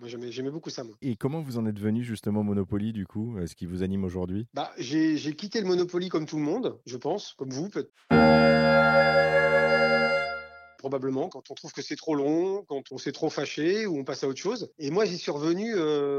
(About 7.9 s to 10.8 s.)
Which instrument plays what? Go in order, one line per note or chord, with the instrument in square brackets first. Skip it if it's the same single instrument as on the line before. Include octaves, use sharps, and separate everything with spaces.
[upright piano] D#2 [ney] C#5 [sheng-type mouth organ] F5